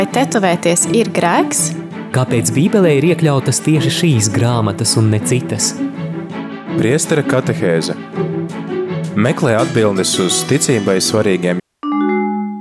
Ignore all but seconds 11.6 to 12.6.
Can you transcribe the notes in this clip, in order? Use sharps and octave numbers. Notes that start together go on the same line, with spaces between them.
D4
G#3
F#4
G#3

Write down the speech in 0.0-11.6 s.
tetovēties ir grēks? Kāpēc Bībelē ir iekļautas tieši šīs grāmatas un ne citas? Priestera katehēze Meklē atbildes uz ticībai svarīgiem